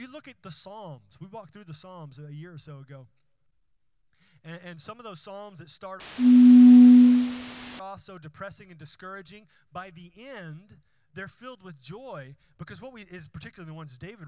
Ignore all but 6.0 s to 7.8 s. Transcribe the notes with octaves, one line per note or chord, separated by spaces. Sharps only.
B3